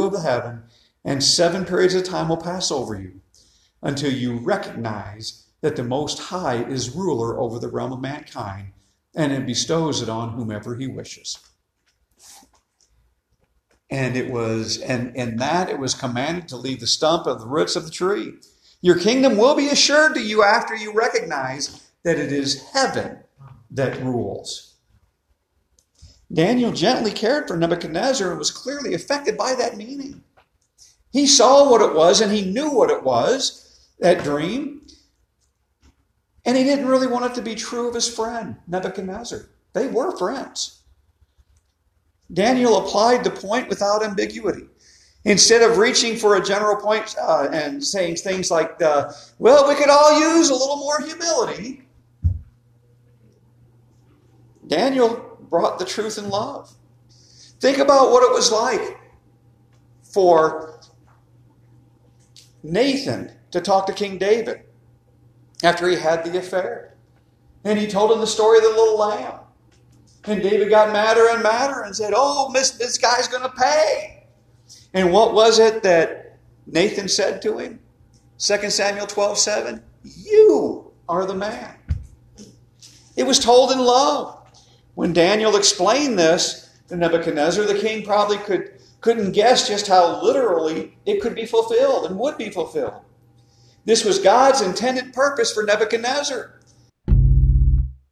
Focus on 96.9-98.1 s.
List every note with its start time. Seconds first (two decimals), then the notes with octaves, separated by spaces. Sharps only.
97.08 G1 C2